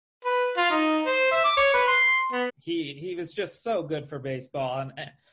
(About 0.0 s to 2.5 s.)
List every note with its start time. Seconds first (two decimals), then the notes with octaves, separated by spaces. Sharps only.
0.25 B4
0.57 F4
0.71 D#4
1.06 C5
1.31 E5
1.44 D6
1.57 C#5
1.74 B4
1.88 C6
2.32 B3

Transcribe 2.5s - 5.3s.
He he was just so good for baseball, and